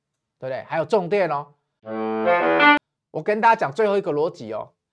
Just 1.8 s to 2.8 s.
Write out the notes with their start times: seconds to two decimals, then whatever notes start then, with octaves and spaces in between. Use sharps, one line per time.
1.86 A2
2.24 F3
2.39 E2
2.59 D4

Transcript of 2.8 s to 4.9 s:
我跟大家讲最后一个逻辑哦，